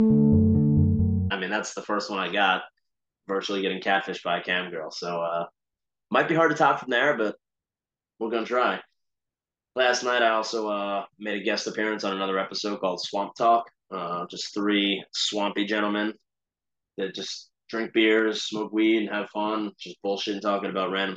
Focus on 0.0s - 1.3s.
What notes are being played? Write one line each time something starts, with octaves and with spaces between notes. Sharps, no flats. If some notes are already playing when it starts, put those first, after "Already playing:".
Already playing: A3
D3
F#2
D3
F#2
F#2